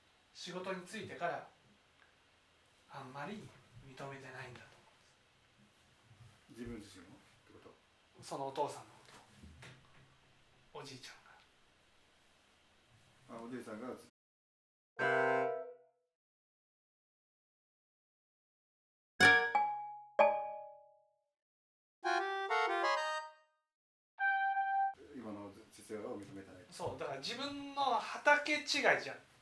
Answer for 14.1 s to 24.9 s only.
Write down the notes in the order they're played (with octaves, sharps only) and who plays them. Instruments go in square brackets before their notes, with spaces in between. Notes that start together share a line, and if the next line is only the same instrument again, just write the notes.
[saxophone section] C3 [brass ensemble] A#4 F5 [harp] B4 E5 G6
[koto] A#4 D5 F#5 [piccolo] G#6
[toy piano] G#5
D5 D#5 G#5 A5
[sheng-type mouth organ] F4 F#4 G5 G#5
G4
A4 A#4 F5 F#5 A#5 C#6
F4 G4
C#5 D#5 G#5 B5 C6
D#5 A#5 G6
[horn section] G5
G5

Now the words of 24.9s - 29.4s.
今の父親を認めてない。そうだから自分の畑違いじゃん、はい